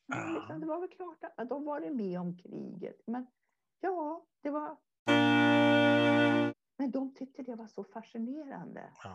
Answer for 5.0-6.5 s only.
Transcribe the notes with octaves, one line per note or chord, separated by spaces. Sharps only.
A#2 D4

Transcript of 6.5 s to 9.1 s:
men de tyckte det var så fascinerande, ja.